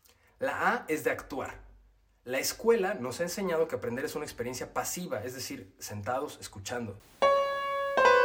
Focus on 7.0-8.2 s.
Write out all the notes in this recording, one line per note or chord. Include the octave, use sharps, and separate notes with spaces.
C#5
C5
B4